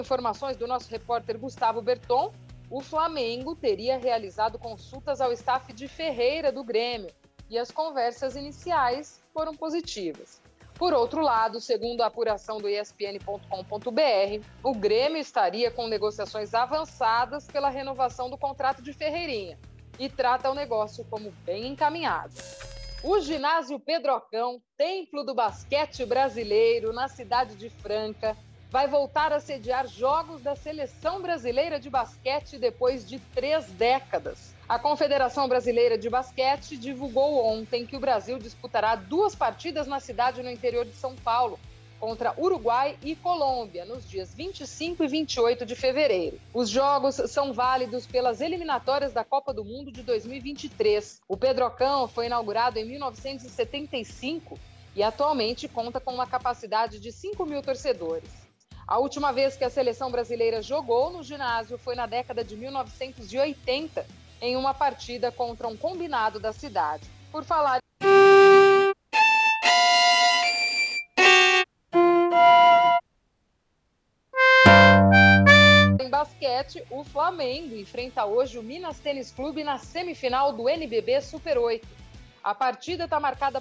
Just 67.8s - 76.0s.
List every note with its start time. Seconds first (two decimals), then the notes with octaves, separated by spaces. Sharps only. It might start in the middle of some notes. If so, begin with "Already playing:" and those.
68.04 G4
69.13 A5
69.62 F5 B5
70.44 D7
71.17 F#4 G4
71.93 F4
72.34 F5 B5
74.36 C5
74.66 G2
75.13 G5
75.47 D5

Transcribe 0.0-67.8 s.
informações do nosso repórter Gustavo Berton, o Flamengo teria realizado consultas ao staff de Ferreira do Grêmio e as conversas iniciais foram positivas. Por outro lado, segundo a apuração do ESPN.com.br, o Grêmio estaria com negociações avançadas pela renovação do contrato de Ferreirinha e trata o negócio como bem encaminhado. O ginásio Pedrocão, templo do basquete brasileiro na cidade de Franca, vai voltar a sediar jogos da seleção brasileira de basquete depois de três décadas. A Confederação Brasileira de Basquete divulgou ontem que o Brasil disputará duas partidas na cidade no interior de São Paulo, contra Uruguai e Colômbia, nos dias 25 e 28 de fevereiro. Os jogos são válidos pelas eliminatórias da Copa do Mundo de 2023. O Pedrocão foi inaugurado em 1975 e atualmente conta com uma capacidade de 5 mil torcedores. A última vez que a seleção brasileira jogou no ginásio foi na década de 1980 em uma partida contra um combinado da cidade. Por falar